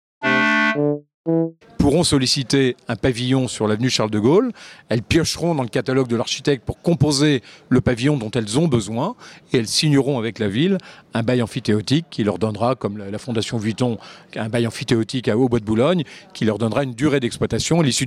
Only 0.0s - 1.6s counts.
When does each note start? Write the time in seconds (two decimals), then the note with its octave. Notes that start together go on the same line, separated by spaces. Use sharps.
0.23 C3 A3 D4
0.76 D3
1.27 E3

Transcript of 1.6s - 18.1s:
pourront solliciter un pavillon sur l'avenue Charles de Gaulle. Elles piocheront dans le catalogue de l'architecte pour composer le pavillon dont elles ont besoin et elles signeront avec la ville un bail amphithéotique qui leur donnera, comme la Fondation Vuitton, un bail amphithéotique à Haut-Bois de Boulogne, qui leur donnera une durée d'exploitation à l'issue